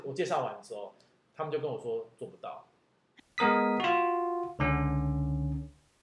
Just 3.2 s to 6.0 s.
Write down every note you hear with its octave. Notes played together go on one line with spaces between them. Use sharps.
G#3 B3 A#4 D#6 B6
F4 F#4
C#2 D3 C#4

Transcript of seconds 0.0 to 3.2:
我介绍完之后，他们就跟我说做不到。